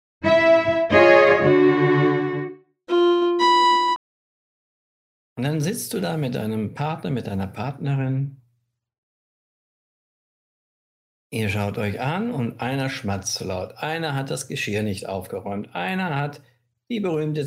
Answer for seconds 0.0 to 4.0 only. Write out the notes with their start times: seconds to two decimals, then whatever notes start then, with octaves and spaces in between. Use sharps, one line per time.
0.23 E4 E5
0.90 F4 G#4 C#5 D#5
1.42 D3 F#4
2.88 F4
3.39 B5